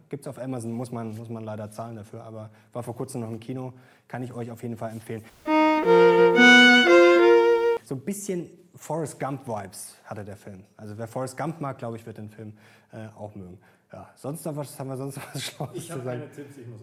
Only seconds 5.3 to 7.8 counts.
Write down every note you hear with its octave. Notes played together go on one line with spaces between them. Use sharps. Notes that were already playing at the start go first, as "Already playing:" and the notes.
D#4
F3 A#4
B3 F#5
F4 C5
A#4